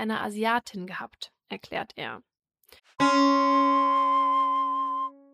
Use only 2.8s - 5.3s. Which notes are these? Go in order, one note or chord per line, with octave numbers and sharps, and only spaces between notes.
C#4 C6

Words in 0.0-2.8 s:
einer Asiatin gehabt, erklärt er.